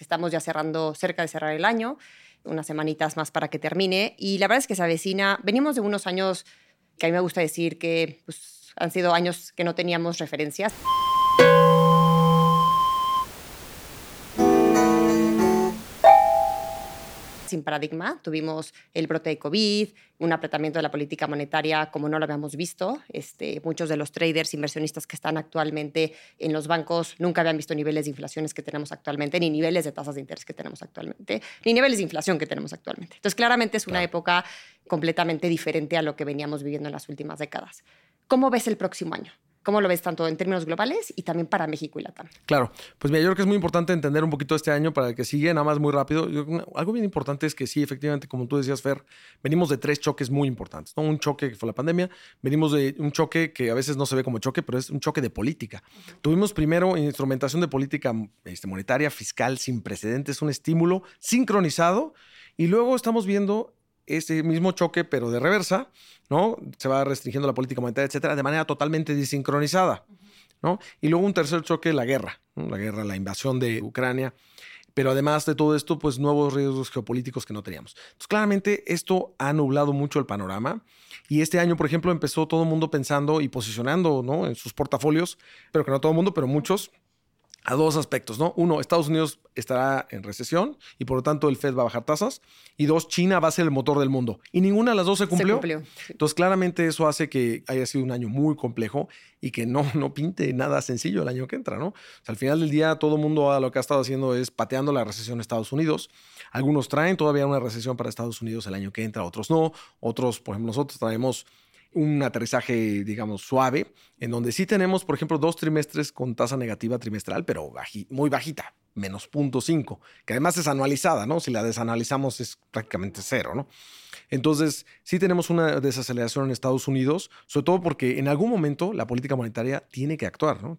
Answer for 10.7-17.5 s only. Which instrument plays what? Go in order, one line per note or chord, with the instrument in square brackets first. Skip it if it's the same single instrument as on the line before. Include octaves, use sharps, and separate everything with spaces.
[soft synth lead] C6
[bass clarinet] E3 [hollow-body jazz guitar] B4 C#5
[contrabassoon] E3 [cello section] A3 [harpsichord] B3 [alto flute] G4
[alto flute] A#4 [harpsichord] D#5 F#5 B5
[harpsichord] D#4
[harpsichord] F3 C#5 [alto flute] F#4
[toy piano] E5 G5 G#5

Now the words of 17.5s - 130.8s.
sin paradigma. Tuvimos el brote de COVID, un apretamiento de la política monetaria como no lo habíamos visto. Este, muchos de los traders, inversionistas que están actualmente en los bancos nunca habían visto niveles de inflaciones que tenemos actualmente, ni niveles de tasas de interés que tenemos actualmente, ni niveles de inflación que tenemos actualmente. Entonces, claramente es una época completamente diferente a lo que veníamos viviendo en las últimas décadas. ¿Cómo ves el próximo año? ¿Cómo lo ves tanto en términos globales y también para México y Latam? Claro, pues mira, yo creo que es muy importante entender un poquito este año para el que sigue, nada más muy rápido. algo bien importante es que sí, efectivamente, como tú decías, Fer, venimos de tres choques muy importantes. ¿no? Un choque que fue la pandemia, venimos de un choque que a veces no se ve como choque, pero es un choque de política. Tuvimos primero instrumentación de política este, monetaria, fiscal, sin precedentes, un estímulo sincronizado, y luego estamos viendo ese mismo choque, pero de reversa, ¿no? Se va restringiendo la política monetaria, etcétera, de manera totalmente desincronizada, ¿no? Y luego un tercer choque, la guerra, la guerra, la invasión de Ucrania. Pero además de todo esto, pues nuevos riesgos geopolíticos que no teníamos. Entonces, claramente esto ha nublado mucho el panorama. Y este año, por ejemplo, empezó todo el mundo pensando y posicionando ¿no? en sus portafolios, pero que no todo el mundo, pero muchos, a dos aspectos, ¿no? Uno, Estados Unidos estará en recesión y por lo tanto el Fed va a bajar tasas. Y dos, China va a ser el motor del mundo. Y ninguna de las dos se cumplió. Entonces, claramente eso hace que haya sido un año muy complejo y que no, no pinte nada sencillo el año que entra, ¿no? O sea, al final del día, todo el mundo lo que ha estado haciendo es pateando la recesión en Estados Unidos. Algunos traen todavía una recesión para Estados Unidos el año que entra, otros no. Otros, por ejemplo, nosotros traemos un aterrizaje, digamos, suave, en donde sí tenemos, por ejemplo, dos trimestres con tasa negativa trimestral, pero muy bajita, menos 0.5, que además es anualizada, ¿no? Si la desanualizamos es prácticamente cero, ¿no? Entonces, sí tenemos una desaceleración en Estados Unidos, sobre todo porque en algún momento la política monetaria tiene que actuar, ¿no?